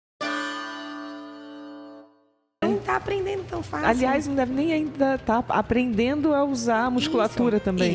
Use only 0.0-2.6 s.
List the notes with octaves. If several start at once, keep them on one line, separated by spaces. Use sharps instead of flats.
A2 D4 D5